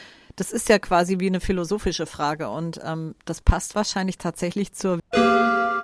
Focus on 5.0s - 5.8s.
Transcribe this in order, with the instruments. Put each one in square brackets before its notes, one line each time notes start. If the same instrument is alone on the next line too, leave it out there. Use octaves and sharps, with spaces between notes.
[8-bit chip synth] A#3 G#4 B4 [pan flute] G4 [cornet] F5